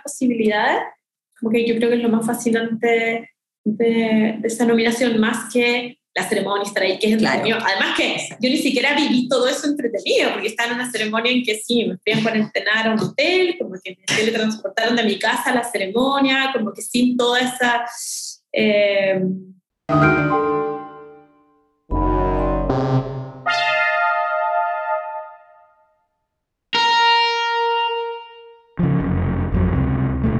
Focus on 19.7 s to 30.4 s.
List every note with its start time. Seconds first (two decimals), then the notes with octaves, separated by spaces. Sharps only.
19.89 D2 D3 D#3 E5 D#6
20.02 D#3 G#3 F#4 F6 G6 D7
20.18 D4
20.30 A4 G5 C6
21.91 F#1 F#2 D#3 B5
22.35 D5 C6
22.70 C3 G#4
23.46 D#5 F5 A5
26.75 A#4
28.79 C#3 F3
29.00 F1 F#2
29.52 G#1 F2 F#3
29.73 C#2 C3
30.23 D#1 D2 B2 A3